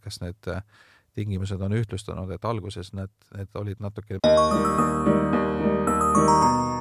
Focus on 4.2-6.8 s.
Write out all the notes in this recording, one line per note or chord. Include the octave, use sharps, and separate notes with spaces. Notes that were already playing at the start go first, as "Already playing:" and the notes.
D#2 D#5
C#6
D#3 G3 D#6
E6
D#2 D#6
D#3 G3
D#2
D#3 G3
D#2 E6
D#6
D#3 G3 C#6
A#5
B2 A#5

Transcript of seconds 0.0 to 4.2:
kas need tingimused on ühtlustunud, et alguses need, need olid natuke